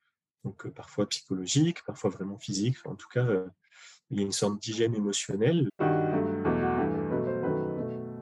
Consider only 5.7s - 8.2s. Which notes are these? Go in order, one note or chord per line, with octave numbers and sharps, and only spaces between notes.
G2 D#3 G3 F#4
G2 F#3 A3
E2 B2 F#3 A3 F#4
F#4
G2 E3 A3 G4
A4
B2 F#3 A3 B4
C5
F#2 D#3 F#3 A3 B4
B2 A3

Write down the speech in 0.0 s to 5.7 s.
Donc euh, parfois psychologiques, parfois vraiment physiques. en tout cas, euh, il y a une sorte d'hygiène émotionnelle.